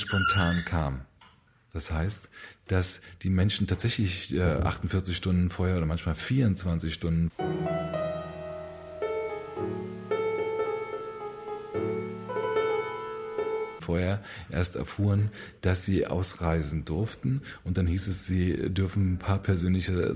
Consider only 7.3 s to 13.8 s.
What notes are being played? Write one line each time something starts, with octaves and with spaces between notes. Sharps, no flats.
E2 D#3 F#3 F#5
E5
D#5
A4
G#4
A2 F#3 G#4
A4
A4
A4
G#4
A4
G#4
G#4
A2 F#3 A4
B4
A4
B4
A4
G#4
A4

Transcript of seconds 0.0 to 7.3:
spontan kam. Das heißt, dass die Menschen tatsächlich äh, 48 Stunden vorher oder manchmal 24 Stunden